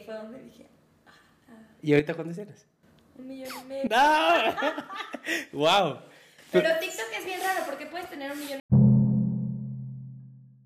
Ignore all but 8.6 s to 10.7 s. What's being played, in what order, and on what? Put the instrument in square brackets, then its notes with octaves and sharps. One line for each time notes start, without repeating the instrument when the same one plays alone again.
[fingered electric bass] C3 F3 G3 G#3